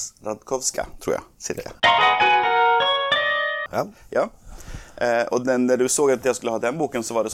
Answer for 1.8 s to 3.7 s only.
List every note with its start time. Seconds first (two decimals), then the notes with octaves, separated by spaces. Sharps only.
1.84 D#5 F5 A#5 C6 C#6
1.98 G#4 B4 D#5 F#5
2.20 F#4 B4 G#5
2.43 A#4 F#5
2.80 C#5 C#6
3.12 D5 D#5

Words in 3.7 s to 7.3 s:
Ja. Ja. Eh, og den, når du så at jeg skulle ha den boken, så var det